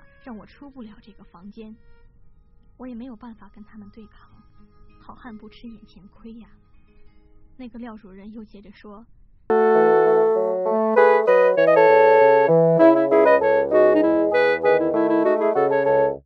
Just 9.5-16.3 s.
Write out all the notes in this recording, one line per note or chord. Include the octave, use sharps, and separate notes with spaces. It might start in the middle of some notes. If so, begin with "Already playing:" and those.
Already playing: A3 F#4 A4
E3
A3
F#3
A3
A3 G#4 B4
F#3 B4 D#5
E3 C#5
D#5
A4 C#5
E2
C#3
E3
C#3 E4
E4
C#2 E4 G#4
B4 D#5
C#2 A4 C#5
G#3 D#4 F#4
D#4
E2 E4
E2 G#4 B4
D#3 G#4 B4
E4
A3 E4
E4
G#3 D#4 F#4
E4 G#4
C#3 F#4 A4
A4 C#5
C#2 A4 C#5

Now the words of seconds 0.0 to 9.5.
让我出不了这个房间。我也没有办法跟他们对抗，好汉不吃眼前亏呀。那个廖主任又接着说